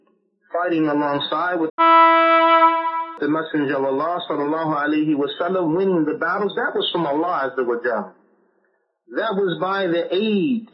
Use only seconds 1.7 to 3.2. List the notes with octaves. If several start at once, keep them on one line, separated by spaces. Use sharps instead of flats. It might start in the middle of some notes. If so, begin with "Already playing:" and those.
E4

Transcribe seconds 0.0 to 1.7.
fighting alongside with